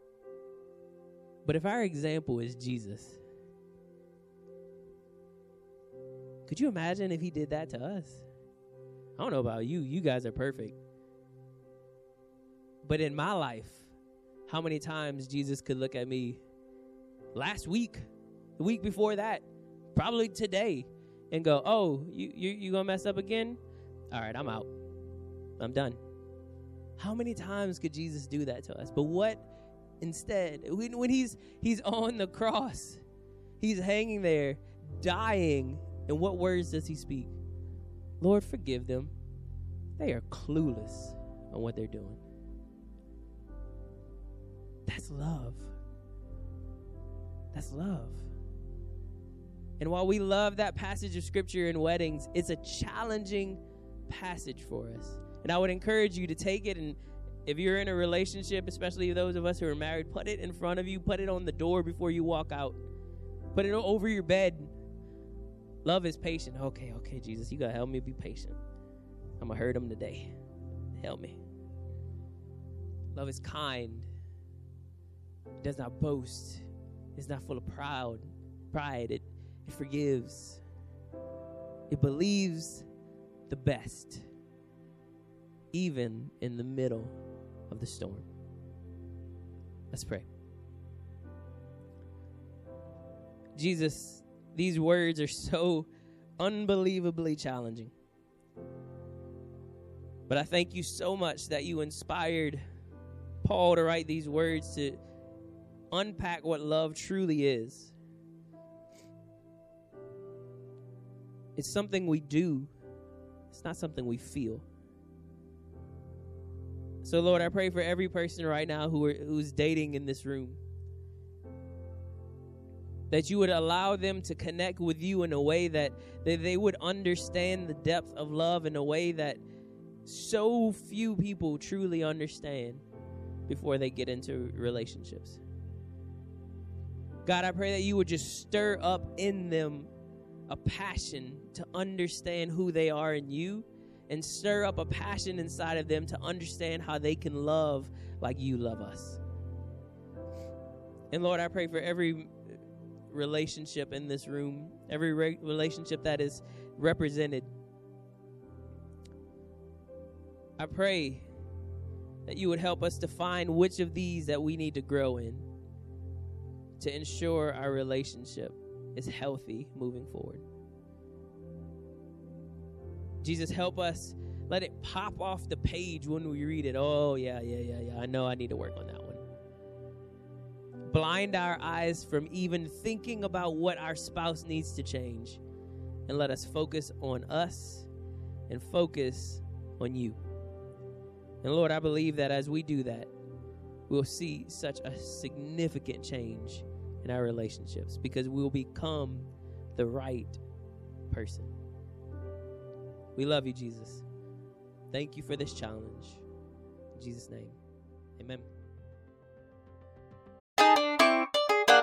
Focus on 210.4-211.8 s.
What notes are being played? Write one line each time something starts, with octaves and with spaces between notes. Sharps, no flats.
D#4 G#4 A5
D4
C4 E4 C#6 D6
D5
G#4
A#3 D4 G#4 F#5